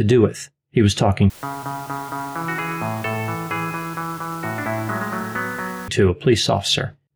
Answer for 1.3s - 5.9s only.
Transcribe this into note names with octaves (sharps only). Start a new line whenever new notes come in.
C#3
C#3
C#3
C#3
E3
F#4
E3 G#4
A2
A2 A4
E3
E3 G#4
E3
E3
E3
A2 F#4
D4
A2 E4
F#3 G#3
G#3
F#3 A3
F#3 B3
F#3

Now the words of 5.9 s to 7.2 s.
to a police officer.